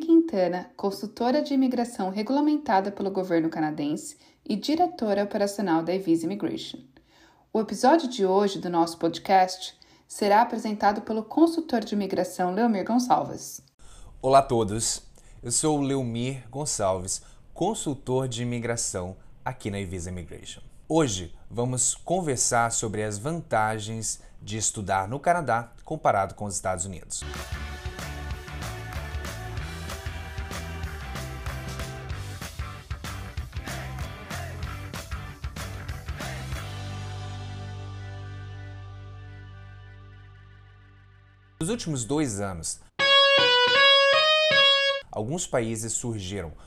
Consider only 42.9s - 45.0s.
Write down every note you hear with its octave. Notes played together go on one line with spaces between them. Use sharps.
C#5
B4
B4
C#5
D#5
C#5